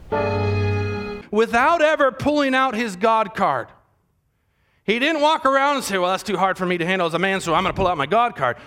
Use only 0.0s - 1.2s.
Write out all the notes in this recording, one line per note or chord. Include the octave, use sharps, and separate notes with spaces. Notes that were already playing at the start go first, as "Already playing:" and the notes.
A#1 G2 G#4 A4 D5 G#5 A5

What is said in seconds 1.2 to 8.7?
without ever pulling out his God card. He didn't walk around and say, Well, that's too hard for me to handle as a man, so I'm going to pull out my God card.